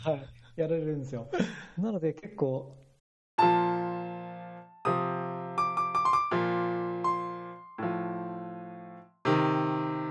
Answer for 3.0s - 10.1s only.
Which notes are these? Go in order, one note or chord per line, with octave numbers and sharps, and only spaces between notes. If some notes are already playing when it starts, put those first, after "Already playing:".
A#2 F3 A5
C3 F3 D#6
D6
D6
D6
C6
D6
A#2 F3
C6
A2 F3
C3 D#3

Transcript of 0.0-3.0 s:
はい、やられるんですよ。なので結構、